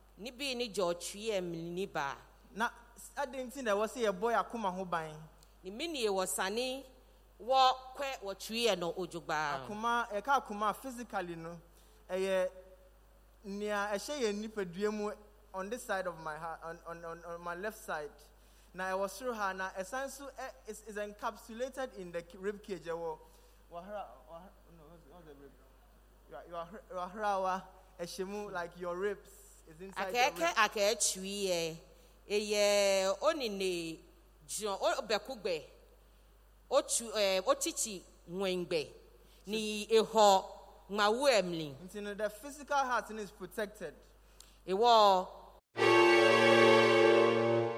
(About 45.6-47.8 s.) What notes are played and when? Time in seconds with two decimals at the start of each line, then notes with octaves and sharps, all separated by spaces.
45.76 A#2 G4 A4 C#5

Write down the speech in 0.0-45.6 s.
Ni bi ni jɔ tui ɛmlin ni ba. Na adɛn nti na ɛwɔ sɛ yɛbɔ yɛ akoma ho ban. Ni mi nie wɔ sani wɔ kɛ wɔ tui yɛ no odzogba. akoma yɛka akoma a physically no ɛyɛ nea ɛhyɛ yɛn nipadua mu on this side of my heart on, on, on, on my left side. Na ɛwɔ soro ha na ɛsan so ɛ is, is encapsulated in the rib cage. Ɛwɔ wahara wahara no what's, what's the rib? Ywa- ywa- waharawa ɛhyɛ mu like your ribs is inside your ribs. akɛɛtui yɛ. Eyɛ onine dzɔn obɛkugbɛ otu ɛɛ otiti ŋwɛngbɛ ni ehɔ ŋmawu nti no the physical heart no is protected. Ewɔ